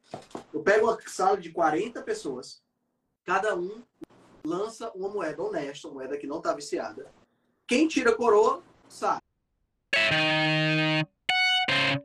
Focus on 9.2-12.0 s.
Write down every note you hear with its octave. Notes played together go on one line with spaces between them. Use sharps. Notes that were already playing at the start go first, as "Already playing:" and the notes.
C#5 E5
D#3
F#5
C#3 C5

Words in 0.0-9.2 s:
eu pego uma sala de 40 pessoas, cada um lança uma moeda honesta, uma moeda que não está viciada. Quem tira coroa, sai.